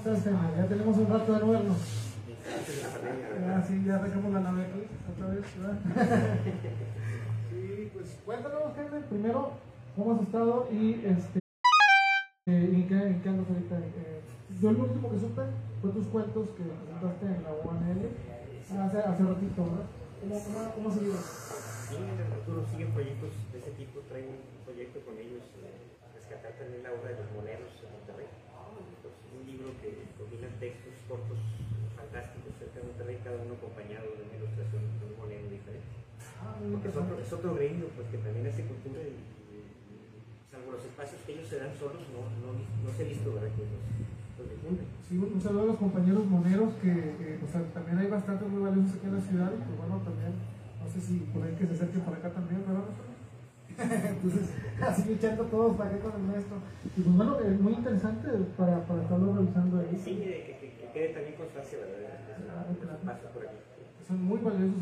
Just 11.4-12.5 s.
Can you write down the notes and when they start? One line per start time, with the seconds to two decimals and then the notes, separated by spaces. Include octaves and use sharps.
11.64 B5
11.72 D#6
11.80 G#5
11.88 G5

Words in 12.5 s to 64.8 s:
¿y en, qué, en qué andas ahorita? Eh, yo lo último que supe fue tus cuentos que presentaste en la UNL hace, hace ratito, ¿verdad? ¿Cómo, cómo, cómo has seguido? Sí, Arturo siguen proyectos de ese tipo, trae un proyecto con ellos, eh, rescatar también la obra de los moneros en Monterrey. Entonces, un libro que combina textos cortos fantásticos cerca de Monterrey, cada uno acompañado de una ilustración de un monero diferente. Ah, Porque es otro, es otro gremio pues, que también hace cultura y, y- y salvo los espacios que ellos se dan solos, no, no, no se ha visto ¿verdad? que los. Sí, un, saludo a los compañeros moneros que, que, o sea, también hay bastantes muy valiosos aquí en la ciudad y pues bueno, también, no sé si por ahí que se acerquen para acá también, ¿verdad? Entonces, así luchando todos para acá con el maestro. Y pues bueno, es muy interesante para, para estarlo revisando ahí. Sí, eh, que, que, que quede también constancia ¿verdad? de Claro, de pasa por aquí. Son muy valiosos,